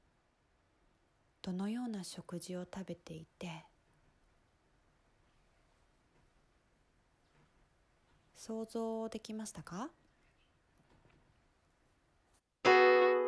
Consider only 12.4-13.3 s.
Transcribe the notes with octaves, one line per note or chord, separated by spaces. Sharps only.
B3 F#4 G#4 A4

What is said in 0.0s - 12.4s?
どのような食事を食べていて想像できましたか？